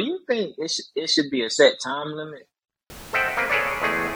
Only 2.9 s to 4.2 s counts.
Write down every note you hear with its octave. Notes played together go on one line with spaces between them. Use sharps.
A4 C5 D#5 E5 F#5 G5
A#3 C4 B4
G#4 A4 B4 C#5 D5
E2 G#3 A3 G#4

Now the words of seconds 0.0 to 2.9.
Do you think it should it should be a set time limit